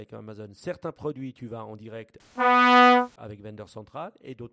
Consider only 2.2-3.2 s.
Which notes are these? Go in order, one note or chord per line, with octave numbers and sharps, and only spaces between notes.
B3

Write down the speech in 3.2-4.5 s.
avec vendor central et d'autres